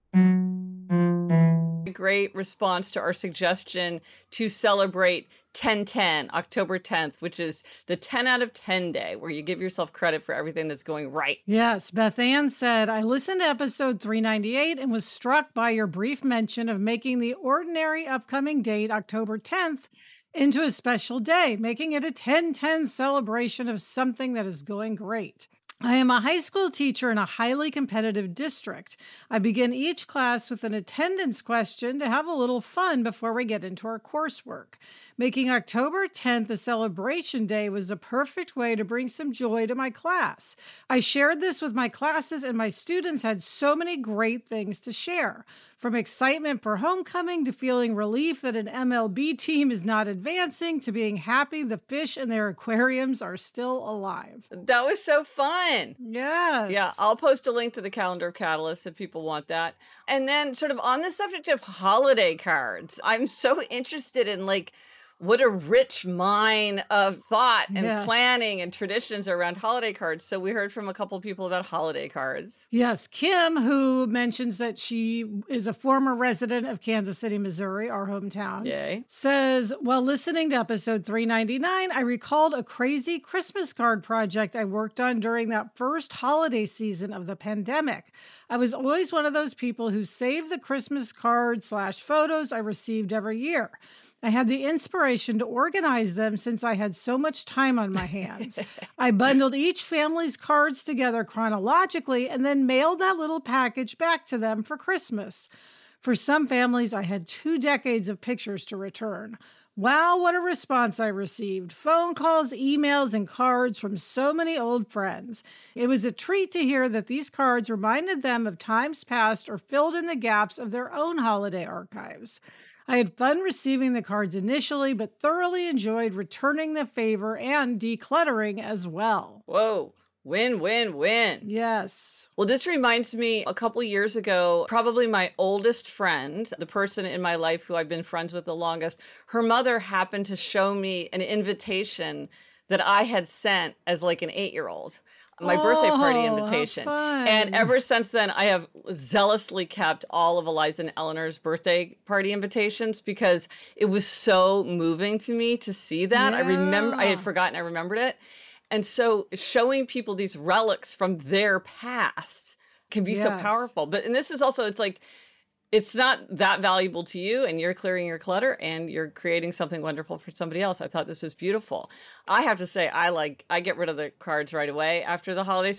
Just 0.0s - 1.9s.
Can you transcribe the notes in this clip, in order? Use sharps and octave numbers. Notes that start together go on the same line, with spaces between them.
F#3
F3
E3